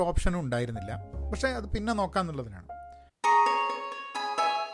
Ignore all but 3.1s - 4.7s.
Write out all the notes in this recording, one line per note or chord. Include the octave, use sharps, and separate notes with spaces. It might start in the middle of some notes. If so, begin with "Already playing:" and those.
G#4 A#5 C#6
C#5
C#5
C#5
G#4 G#5 B5
C#5 E5 G#5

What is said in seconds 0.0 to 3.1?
ഓപ്ഷനും ഉണ്ടായിരുന്നില്ല. പക്ഷേ അത് പിന്നെ നോക്കാമെന്നുള്ളതിനാണ്